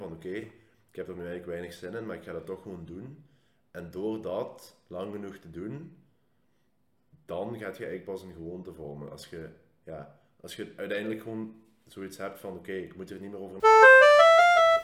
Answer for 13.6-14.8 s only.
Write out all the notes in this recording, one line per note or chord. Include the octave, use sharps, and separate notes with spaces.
A4
C5
D5
E5
F5
E5